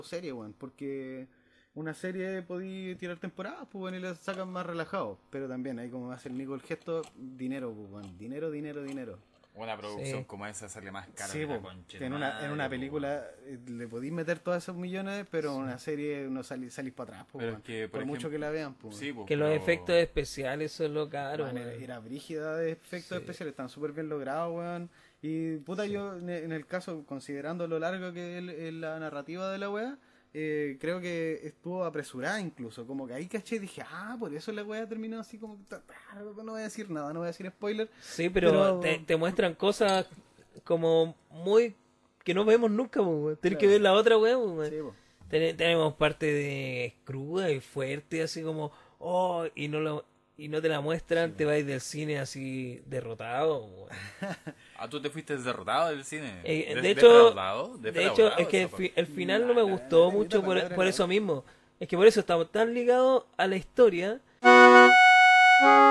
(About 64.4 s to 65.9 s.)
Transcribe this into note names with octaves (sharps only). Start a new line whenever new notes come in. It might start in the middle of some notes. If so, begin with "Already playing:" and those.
B3 F#4 F#5
F#5
C#4 G#4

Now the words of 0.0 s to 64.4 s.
serie, weón? Porque una serie podía tirar temporadas, pues bueno, y la sacan más relajado. Pero también, ahí como hace el Nico el gesto, dinero, pues. Dinero, dinero, dinero. Una producción Sí. como esa sale más cara Sí, que po, de en una, madre, en una po, película eh, le podéis meter todos esos millones, pero en una serie no salís, salís para atrás, pues, Pero es que, por por, ejemplo- mucho que la vean, pues. Sí, po, Que los efectos especiales son lo caro, era, era brígida de efectos Sí. especiales, están súper bien logrados, weón. Y puta, yo en el caso, considerando lo largo que es la narrativa de la weá, eh, creo que estuvo apresurada incluso. Como que ahí caché y dije, ah, por eso la weá terminó así como. No voy a decir nada, no voy a decir spoiler. Sí, pero, Pero- Te, te muestran cosas como muy... que no vemos nunca, weón. Tienes que ver la otra. Sí. Ten- tenemos parte de cruda y fuerte, así como, oh, y no lo y no te la muestran, te vais del cine así derrotado. Ah, tú te fuiste derrotado del cine. Eh, ¿De- de hecho, defraudado? de hecho es que el, fi- el final no me gustó mucho por, por eso mismo. Es que por eso estamos tan ligados a la historia